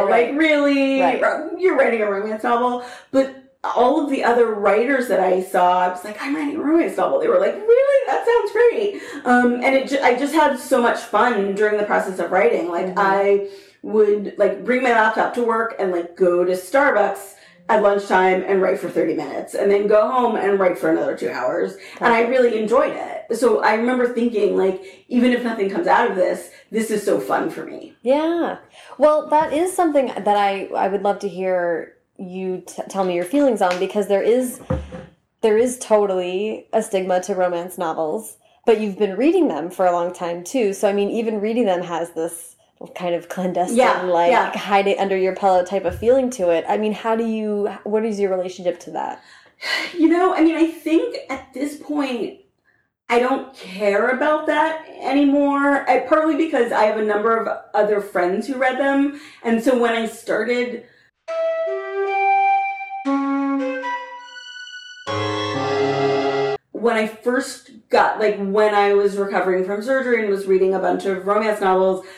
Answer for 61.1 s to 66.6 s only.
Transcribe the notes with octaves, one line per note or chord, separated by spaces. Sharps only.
E5
G4
G5
C#4
C5
B5
F#6
G#2 C#5 A5 C6 C#6 B6
C#3 G4 G#4 E5 F5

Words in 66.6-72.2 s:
when I first got, like, when I was recovering from surgery and was reading a bunch of romance novels,